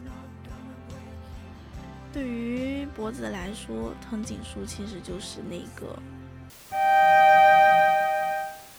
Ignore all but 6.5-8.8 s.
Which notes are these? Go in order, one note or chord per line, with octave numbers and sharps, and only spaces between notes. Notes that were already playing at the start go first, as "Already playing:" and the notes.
D#5 G5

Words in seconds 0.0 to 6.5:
对于博子来说，藤井树其实就是那个